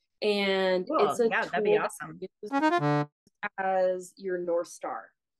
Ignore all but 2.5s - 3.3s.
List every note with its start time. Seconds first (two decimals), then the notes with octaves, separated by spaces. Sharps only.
2.52 C#4
2.61 D#4
2.71 F4
2.80 D3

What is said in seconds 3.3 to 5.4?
as your North Star.